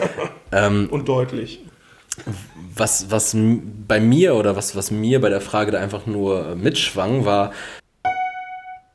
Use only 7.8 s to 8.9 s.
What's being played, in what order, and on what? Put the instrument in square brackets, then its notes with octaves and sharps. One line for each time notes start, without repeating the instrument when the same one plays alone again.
[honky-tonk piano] F#5